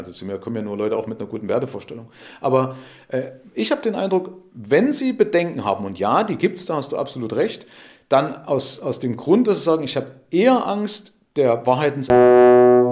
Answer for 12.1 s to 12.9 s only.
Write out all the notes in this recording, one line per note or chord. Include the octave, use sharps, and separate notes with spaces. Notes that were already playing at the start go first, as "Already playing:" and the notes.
Already playing: B2